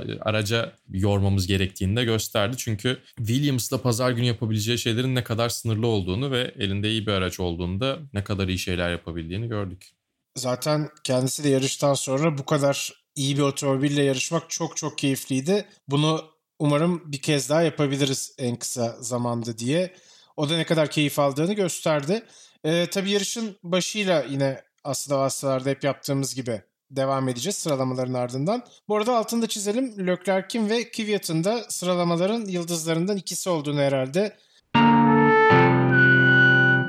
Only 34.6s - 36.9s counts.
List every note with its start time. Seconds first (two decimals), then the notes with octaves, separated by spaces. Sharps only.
34.75 D3 A#3 A#5
35.08 A4
35.50 C3 F3 G3
35.92 F#6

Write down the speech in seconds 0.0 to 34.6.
araca yormamız gerektiğini de gösterdi. Çünkü Williams'la pazar günü yapabileceği şeylerin ne kadar sınırlı olduğunu ve elinde iyi bir araç olduğunda ne kadar iyi şeyler yapabildiğini gördük. Zaten kendisi de yarıştan sonra bu kadar iyi bir otomobille yarışmak çok çok keyifliydi. Bunu umarım bir kez daha yapabiliriz en kısa zamanda diye. O da ne kadar keyif aldığını gösterdi. Ee, tabii yarışın başıyla yine aslında vasıtalarda hep yaptığımız gibi devam edeceğiz sıralamaların ardından. Bu arada altında çizelim Leclerc'in ve Kvyat'ın da sıralamaların yıldızlarından ikisi olduğunu herhalde